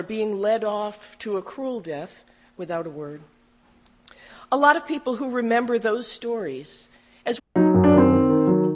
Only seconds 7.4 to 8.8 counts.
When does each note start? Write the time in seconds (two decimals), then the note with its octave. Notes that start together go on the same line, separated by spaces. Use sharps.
7.56 F#3 D#4
7.74 F#2
7.84 D4
7.93 D#3 C4
8.11 D#3
8.29 D#3
8.47 F#3